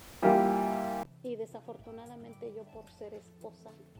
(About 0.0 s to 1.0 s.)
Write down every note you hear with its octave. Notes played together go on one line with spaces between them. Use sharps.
E3 G3 A#3 F4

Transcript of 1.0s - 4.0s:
y desafortunadamente yo por ser esposa